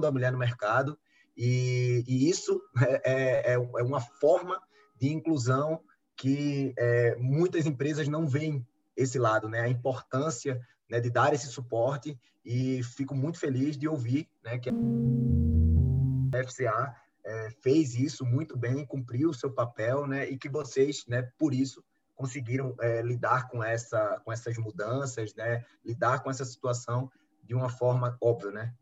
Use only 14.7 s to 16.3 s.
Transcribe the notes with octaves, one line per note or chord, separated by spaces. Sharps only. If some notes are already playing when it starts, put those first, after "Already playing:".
Already playing: G#3 A#3
C3
C3
E2
E2
C3
C3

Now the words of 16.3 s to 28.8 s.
a FCA é, fez isso muito bem, cumpriu o seu papel, né? E que vocês, né, por isso, conseguiram é, lidar com essa com essas mudanças, né? Lidar com essa situação de uma forma óbvia, né?